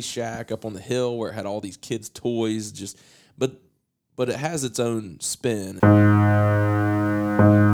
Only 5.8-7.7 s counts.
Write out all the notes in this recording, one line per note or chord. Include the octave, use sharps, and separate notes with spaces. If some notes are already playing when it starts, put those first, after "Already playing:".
G#2
G#2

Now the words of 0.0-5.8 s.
shack up on the hill where it had all these kids' toys. Just, but but it has its own spin.